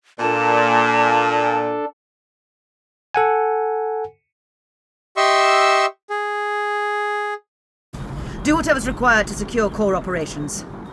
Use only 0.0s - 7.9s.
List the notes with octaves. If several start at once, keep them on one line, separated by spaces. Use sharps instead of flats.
A#2 D4 A4 A5
A4 F#5 G#5
G4 D#5 E5 C6 C#6 E6
G#4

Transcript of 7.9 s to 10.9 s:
Do whatever's required to secure core operations.